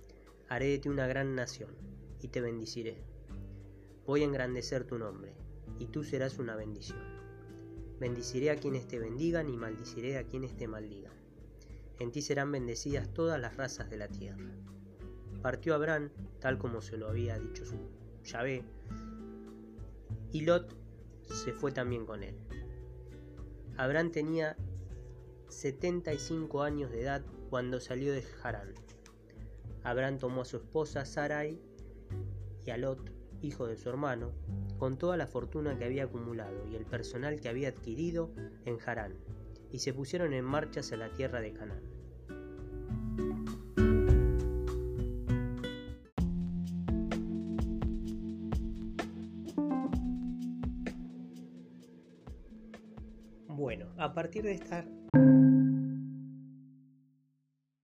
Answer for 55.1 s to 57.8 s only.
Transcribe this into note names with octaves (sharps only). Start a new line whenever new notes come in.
D3 C4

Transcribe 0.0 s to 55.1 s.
Haré de ti una gran nación, y te bendiciré. Voy a engrandecer tu nombre, y tú serás una bendición. Bendiciré a quienes te bendigan y maldiciré a quienes te maldigan. En ti serán bendecidas todas las razas de la tierra. Partió Abraham, tal como se lo había dicho su Yahvé, y Lot se fue también con él. Abraham tenía 75 años de edad cuando salió de Harán. Abraham tomó a su esposa Sarai y a Lot, hijo de su hermano, con toda la fortuna que había acumulado y el personal que había adquirido en Harán, y se pusieron en marcha hacia la tierra de Canaán. Bueno, a partir de esta